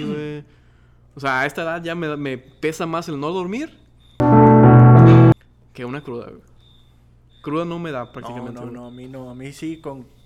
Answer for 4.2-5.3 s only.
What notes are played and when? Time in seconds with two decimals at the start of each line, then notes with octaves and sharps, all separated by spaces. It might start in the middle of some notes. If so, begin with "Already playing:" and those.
Already playing: B2 D4
4.32 A3
4.63 B2
4.95 E3